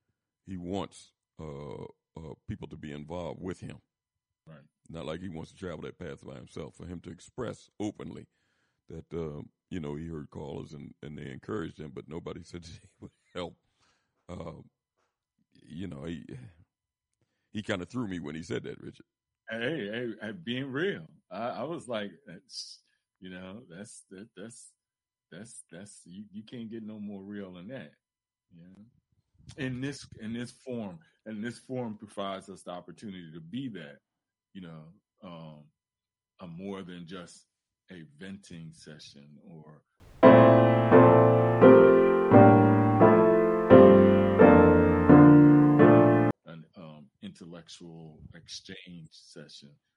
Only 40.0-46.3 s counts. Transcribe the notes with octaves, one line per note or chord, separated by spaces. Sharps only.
A#2 A3 C4 E4
A#2 F3 C4 E4 A4
F3 A3 C4 G4 A#4
A2 G3 A#3 D4
F3 A3 E4 A4
G2 F3 A3 C4
F2 E3 A#3 D4 A4
D3 F3 A#3
A#2 F3 A3 D4